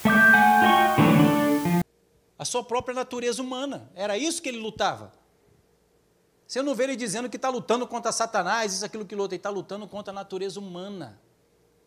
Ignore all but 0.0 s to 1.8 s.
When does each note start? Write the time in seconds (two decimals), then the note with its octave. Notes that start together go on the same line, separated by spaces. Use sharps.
0.05 A3 E5 D6 G6
0.33 A3 F#5 G#5 G6
0.62 F4 F#4 D#5 G5 C#6
0.98 D3 E3 F#3 A3
1.19 D4 A4
1.65 F3